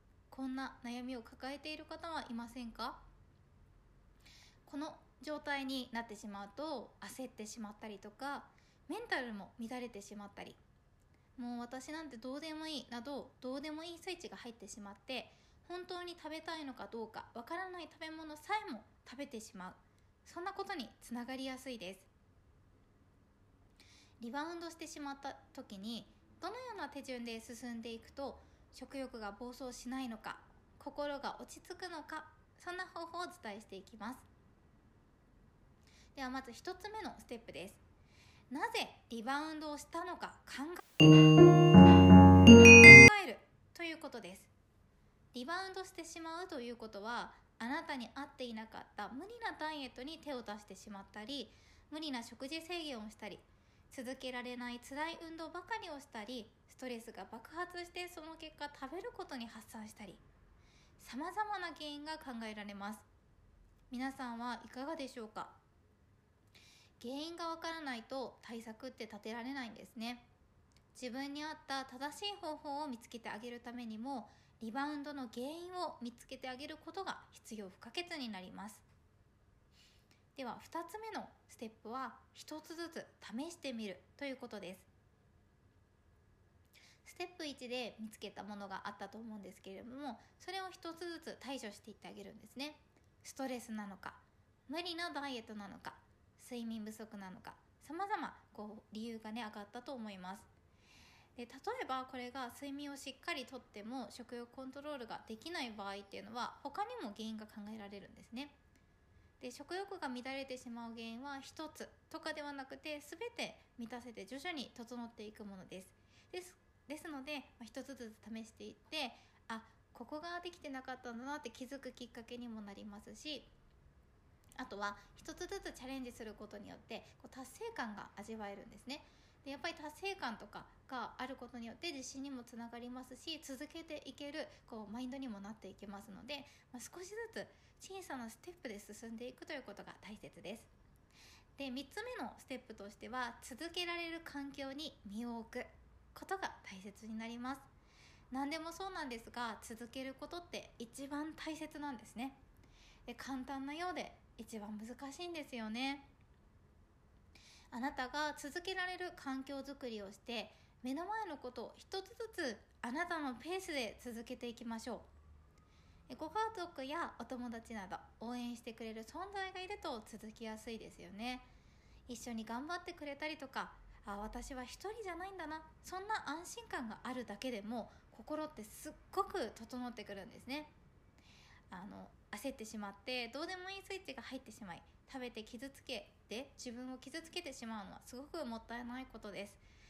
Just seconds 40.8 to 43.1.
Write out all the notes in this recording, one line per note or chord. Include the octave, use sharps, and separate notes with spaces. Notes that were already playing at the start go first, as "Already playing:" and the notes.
D#3 F7
F4
F#2
F#2
A#3 F7
D#7
C3 C7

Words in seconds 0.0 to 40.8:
こんな悩みを抱えている方はいませんか？この状態になってしまうと焦ってしまったりとかメンタルも乱れてしまったりもう私なんてどうでもいいなどどうでもいいスイッチが入ってしまって本当に食べたいのかどうかわからない食べ物さえも食べてしまう。そんなことにつながりやすいです。リバウンドしてしまった時にどのような手順で進んでいくと食欲が暴走しないのか心が落ち着くのかそんな方法をお伝えしていきます。ではまず1つ目のステップです。なぜリバウンドをしたのか考